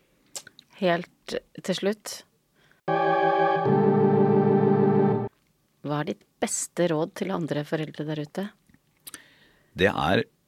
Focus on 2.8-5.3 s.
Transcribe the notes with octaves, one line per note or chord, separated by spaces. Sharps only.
E3 G4 C#5 D5 G5 G#5
A#2 D3 G3 G#3 G4 A4